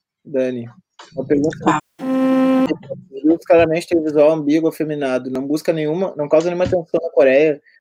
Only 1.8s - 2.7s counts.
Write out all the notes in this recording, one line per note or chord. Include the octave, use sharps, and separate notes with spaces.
C4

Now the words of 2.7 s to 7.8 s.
que claramente tem visual ambíguo afeminado, não busca nenhuma, não causa nenhuma tensão na Coreia